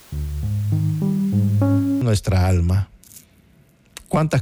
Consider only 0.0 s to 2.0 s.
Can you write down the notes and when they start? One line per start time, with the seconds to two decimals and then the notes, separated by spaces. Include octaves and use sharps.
0.12 D2
0.43 G#2
0.72 D#3
1.02 G3
1.32 G#2
1.62 C#4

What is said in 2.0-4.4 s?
nuestra alma. ¿Cuántas